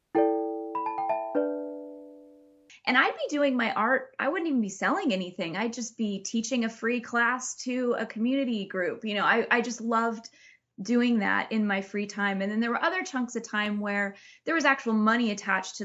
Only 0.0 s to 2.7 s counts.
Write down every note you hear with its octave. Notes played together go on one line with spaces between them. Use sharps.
E4 A4 D5 G5
B5
A5
G5
E5 A5
D4 B4 D5